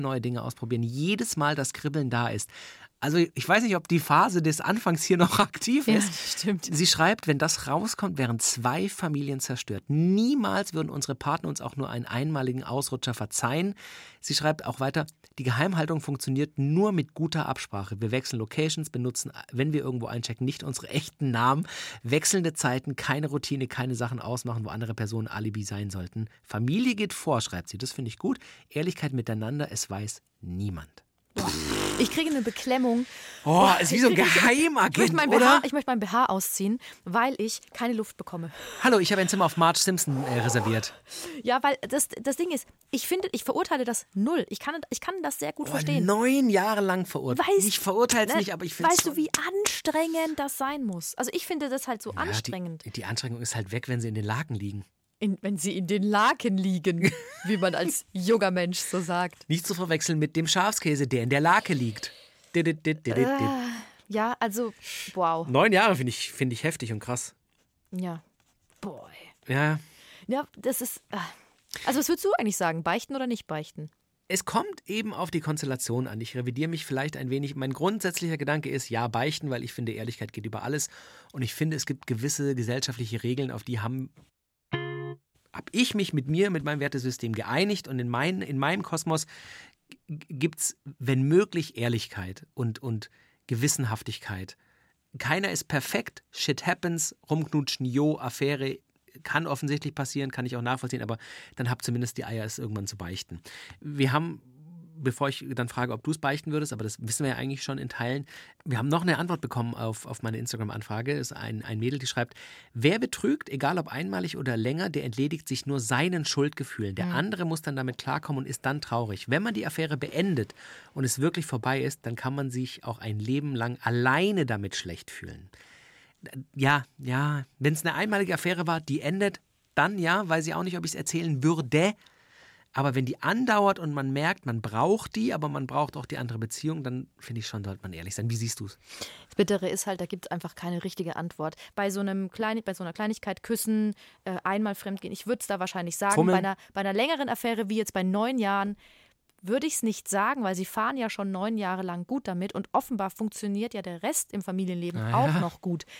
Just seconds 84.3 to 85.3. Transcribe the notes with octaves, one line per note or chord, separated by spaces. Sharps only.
C#3 F4 G#4